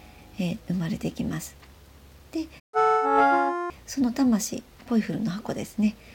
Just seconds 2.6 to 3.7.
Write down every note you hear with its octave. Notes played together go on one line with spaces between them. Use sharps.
A4 F#5
C#4
F5
F4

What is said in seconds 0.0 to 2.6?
えー、生まれてきます。で